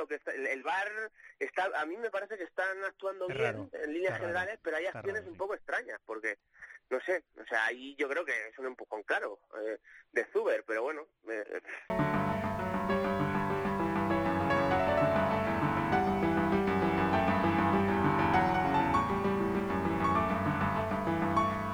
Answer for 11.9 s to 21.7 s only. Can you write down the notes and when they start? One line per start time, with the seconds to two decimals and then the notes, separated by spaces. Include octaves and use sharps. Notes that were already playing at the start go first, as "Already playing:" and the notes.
Already playing: F#3 A3
11.99 D3
12.14 G2
12.29 A3
12.44 G2
12.59 F#3
12.74 G2
12.89 G3 C#5
13.04 G2
13.20 D3
13.35 G2
13.50 G3
13.65 G2
13.80 E3
13.96 G2
14.10 E3 C#5
14.26 F#2
14.40 C#3
14.50 C#5
14.56 F#2
14.71 F#3 F#5
14.79 E5
14.86 A3 D5
14.97 D3 E5
15.16 G2
15.31 A3
15.47 E2
15.62 D3
15.77 E2
15.92 G3 F#5
16.07 G2
16.23 E3
16.37 G2
16.52 G3
16.67 F#2
16.82 E3
16.98 F#2
17.13 A3 G5
17.28 G2
17.44 E3
17.58 G2
17.73 G3
17.88 E2
18.04 D3
18.19 E2
18.34 F#3 F#5
18.49 E2
18.54 F#5
18.64 C#3
18.74 A5
18.79 E2
18.94 A2 C#6
19.10 G3
19.24 G3
19.40 A2
19.55 G3
19.70 F#2
19.85 E3
20.00 F#2 C#6
20.15 A3 D6
20.30 G2
20.46 D3
20.61 G2
20.76 A3
20.91 G2
21.07 E3
21.22 G2
21.36 A3 C#6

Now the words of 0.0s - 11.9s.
Lo que el, VAR está, a mí me parece que están actuando bien en líneas generales, pero hay acciones un poco extrañas, porque no sé, o sea, ahí yo creo que es un empujón claro eh, de Zuber, pero bueno, eh,